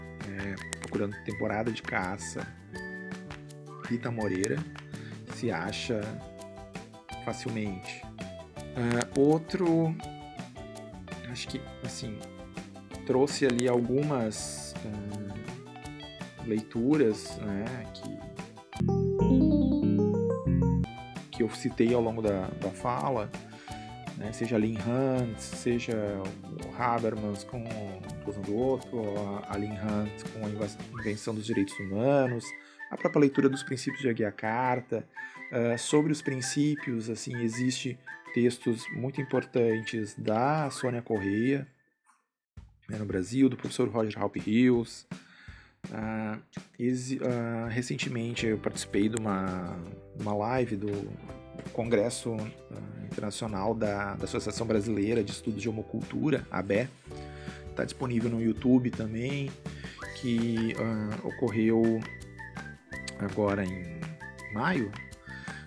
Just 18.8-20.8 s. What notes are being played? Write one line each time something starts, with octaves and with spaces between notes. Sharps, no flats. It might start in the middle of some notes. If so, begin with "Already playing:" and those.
Already playing: F2 C3 F3 G#3
G4
C2 A#2 F3 G#3 A#4
C4
D#4
D4
C4
D4
G#2 F3 G#3 D4
G#4
A#4
C5
D2 C3 F3
A#4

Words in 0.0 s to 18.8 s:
é, procurando temporada de caça. Rita Moreira, se acha facilmente. Uh, outro, acho que assim, trouxe ali algumas uh, leituras né, que,